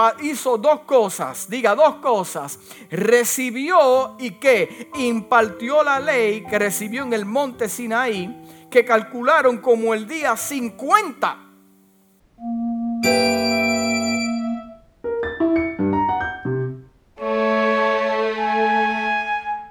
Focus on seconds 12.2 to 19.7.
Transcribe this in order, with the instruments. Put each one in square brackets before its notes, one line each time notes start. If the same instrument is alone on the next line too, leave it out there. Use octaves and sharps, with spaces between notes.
[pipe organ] A#3
[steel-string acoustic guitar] F#2 G4 B4 [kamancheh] E5 [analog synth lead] D7
[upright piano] A#4
A6
E4
C#7
G2
A#5
F#5
G6
C3
[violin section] A3 [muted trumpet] C#5
[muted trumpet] G#5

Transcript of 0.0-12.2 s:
hizo dos cosas, diga dos cosas. Recibió y que impartió la ley que recibió en el monte Sinaí, que calcularon como el día 50